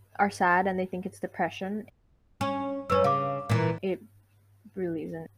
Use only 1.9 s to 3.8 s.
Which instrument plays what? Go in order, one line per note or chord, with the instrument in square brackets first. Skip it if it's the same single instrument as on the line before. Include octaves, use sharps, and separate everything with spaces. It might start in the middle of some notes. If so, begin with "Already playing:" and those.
[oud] C#4
[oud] F#2 C#4 [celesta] B4 E6
[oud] C#3 [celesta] F5 D6
[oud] A#2 E3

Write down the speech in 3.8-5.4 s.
It really isn't.